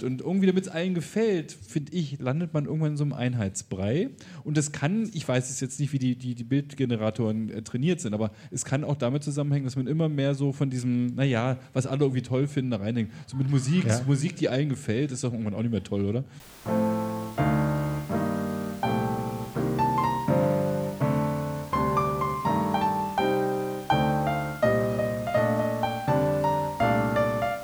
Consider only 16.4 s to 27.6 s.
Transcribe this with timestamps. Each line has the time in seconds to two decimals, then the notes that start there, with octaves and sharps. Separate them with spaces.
16.65 A2 F3 A3 C4
17.38 D2 D3 A3 D#4 F5
18.09 G2 D#3 A#3 D#4
18.83 C2 A#2 F3 A3 G5
19.55 C2 C3 D#3 A#3
19.79 A5
19.98 C6
20.04 A#5
20.28 G2 D3 F3 C4
21.00 F2 D3 A3
21.72 D2 C3 G3 D4 C6
21.97 D6
22.21 C6
22.45 G2 D#3 A3 A#5
22.74 G5
22.81 A5
23.17 C3 G3 C4 D#4 G5
23.90 D2 D3 A3 C4 D#4 G5
24.27 F5
24.63 C2 A#2 G3 C4 D#5
24.99 D#5
25.27 F5
25.34 A#2 A3 D4 D#5
25.59 D#5
25.83 G5
26.07 F2 D3 G3 D4 A5
26.44 A#5
26.80 C2 A#2 A3 D4 F5
27.16 D5
27.42 F5